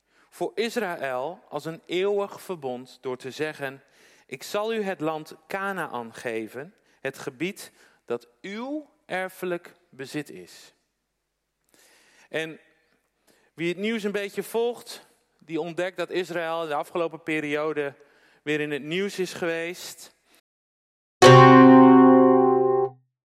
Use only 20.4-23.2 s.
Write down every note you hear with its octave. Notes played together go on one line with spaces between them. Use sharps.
C3 C4 F#4